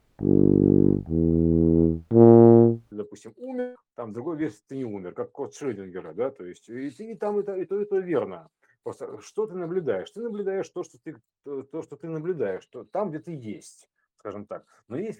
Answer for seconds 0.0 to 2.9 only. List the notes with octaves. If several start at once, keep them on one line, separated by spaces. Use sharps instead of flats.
G1
E2
A#2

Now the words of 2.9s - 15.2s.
допустим, умер, там в другой версии ты не умер, как код Шрёдингера, да, то есть и, и там и то, и то, и то верно. Просто что ты наблюдаешь? Ты наблюдаешь то, что ты, то, что ты наблюдаешь, что там, где ты есть, скажем так. Но есть